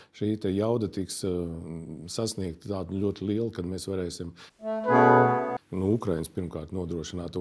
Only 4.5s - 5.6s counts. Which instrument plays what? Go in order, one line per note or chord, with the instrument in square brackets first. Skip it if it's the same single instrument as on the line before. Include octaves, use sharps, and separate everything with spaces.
[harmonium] A3
[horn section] B2 A3 C#4 G#4 B4 [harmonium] B3